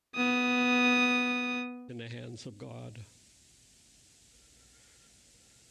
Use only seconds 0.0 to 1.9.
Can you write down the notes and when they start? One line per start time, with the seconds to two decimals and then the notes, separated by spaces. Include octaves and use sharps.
0.16 B3 D#6